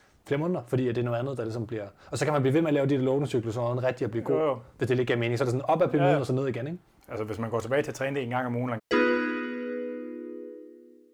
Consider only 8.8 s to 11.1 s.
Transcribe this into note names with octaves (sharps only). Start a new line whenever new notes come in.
B3 D#4 F4 G#4 B4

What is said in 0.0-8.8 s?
flere måneder, fordi det er noget andet, der ligesom bliver... Og så kan man blive ved med at lave de der loading så er rigtig at blive god, Jo, jo. hvis det giver mening. Så er det sådan op ad pyramiden Ja, ja. og så ned igen, ikke? Altså hvis man går tilbage til at træne det en gang om ugen eller en